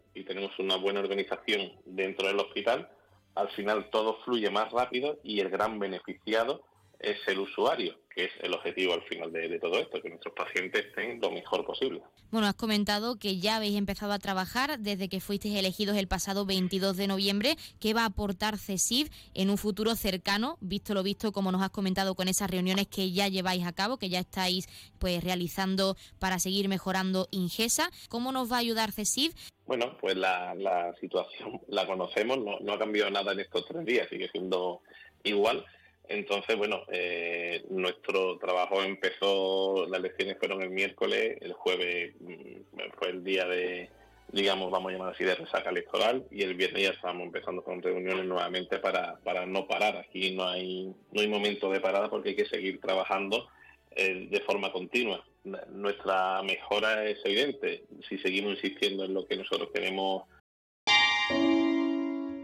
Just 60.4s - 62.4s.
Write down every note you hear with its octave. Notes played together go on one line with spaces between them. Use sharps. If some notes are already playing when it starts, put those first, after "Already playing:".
G#5 A#5 C6 D6
C#4 E4 C#5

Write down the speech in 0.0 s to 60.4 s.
y tenemos una buena organización dentro del hospital, al final todo fluye más rápido y el gran beneficiado es el usuario, que es el objetivo al final de, todo esto, que nuestros pacientes estén lo mejor posible. Bueno, has comentado que ya habéis empezado a trabajar desde que fuisteis elegidos el pasado 22 de noviembre. ¿Qué va a aportar CESIF en un futuro cercano, visto lo visto, como nos has comentado con esas reuniones que ya lleváis a cabo, que ya estáis pues realizando para seguir mejorando Ingesa? ¿Cómo nos va a ayudar CESIF? Bueno, pues la, situación la conocemos, no, no ha cambiado nada en estos tres días, sigue siendo igual entonces, bueno, eh, nuestro trabajo empezó, las elecciones fueron el miércoles, el jueves mm, fue el día de, digamos, vamos a llamar así, de resaca electoral y el viernes ya estábamos empezando con reuniones nuevamente para, para no parar. Aquí no hay, no hay momento de parada porque hay que seguir trabajando eh, de forma continua. Nuestra mejora es evidente si seguimos insistiendo en lo que nosotros queremos,